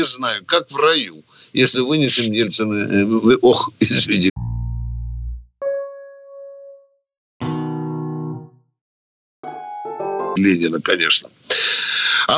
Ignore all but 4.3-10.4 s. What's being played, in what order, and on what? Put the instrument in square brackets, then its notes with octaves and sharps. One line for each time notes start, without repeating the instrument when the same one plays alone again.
[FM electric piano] A#1
C#5
[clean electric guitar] B2 D#3
[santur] F#5 G#5
A4
G3
C5 F5